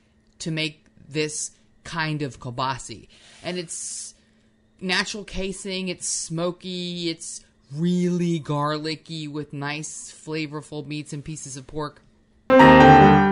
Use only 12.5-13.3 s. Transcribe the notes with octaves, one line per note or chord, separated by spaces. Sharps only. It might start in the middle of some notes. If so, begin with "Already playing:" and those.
Already playing: C4
D#2 A#5
D3 G5
G3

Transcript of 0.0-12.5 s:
to make this kind of kobasi. And it's natural casing, it's smoky, it's really garlicky with nice flavorful meats and pieces of pork.